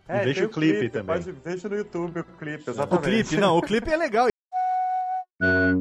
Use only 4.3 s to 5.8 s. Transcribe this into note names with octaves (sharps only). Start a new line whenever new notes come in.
F#5
F#2 E5 F#6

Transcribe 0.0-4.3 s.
É, veja tem o clipe também. Pode, veja no YouTube o clipe, O exatamente. clipe, não, o clipe é legal.